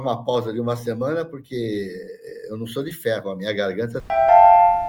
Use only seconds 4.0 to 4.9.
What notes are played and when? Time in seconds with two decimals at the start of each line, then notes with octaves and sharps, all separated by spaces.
4.10 E5 G5
4.28 F5 A5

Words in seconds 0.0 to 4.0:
uma pausa de uma semana, porque eu não sou de ferro, a minha garganta